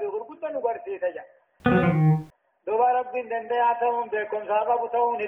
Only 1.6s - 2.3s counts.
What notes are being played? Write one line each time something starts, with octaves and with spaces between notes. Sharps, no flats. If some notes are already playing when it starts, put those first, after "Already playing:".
B3
F#3
B3
F3
D#3